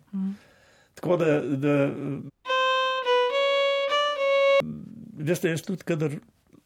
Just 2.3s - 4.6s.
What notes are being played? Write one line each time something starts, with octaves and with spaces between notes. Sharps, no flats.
C5
B4
C#5
D5
C#5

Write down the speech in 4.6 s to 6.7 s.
veste, jaz tudi, kadar